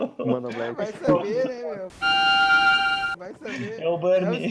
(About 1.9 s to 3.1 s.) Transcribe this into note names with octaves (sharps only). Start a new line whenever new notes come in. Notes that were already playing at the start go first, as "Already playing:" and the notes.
G5 F6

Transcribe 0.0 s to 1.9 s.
Mano Black. Vai saber, né, meu?